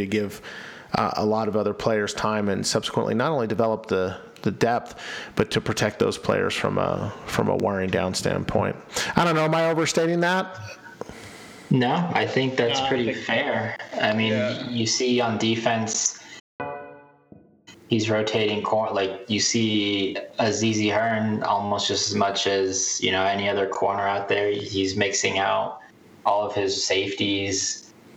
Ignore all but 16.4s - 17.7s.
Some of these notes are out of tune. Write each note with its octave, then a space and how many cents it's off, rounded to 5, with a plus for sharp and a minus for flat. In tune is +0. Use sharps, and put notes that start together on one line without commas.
D3 -40 B4 +0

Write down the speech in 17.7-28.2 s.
he's rotating corner. Like you see Azizi Hearn almost just as much as you know any other corner out there. He's mixing out all of his safeties,